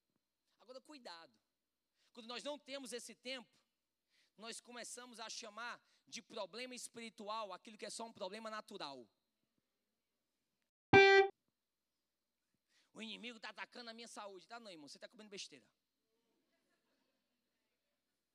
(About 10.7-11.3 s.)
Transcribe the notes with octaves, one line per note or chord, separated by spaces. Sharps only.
G4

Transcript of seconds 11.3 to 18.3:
O inimigo está atacando a minha saúde. Tá, não, irmão? Você está comendo besteira.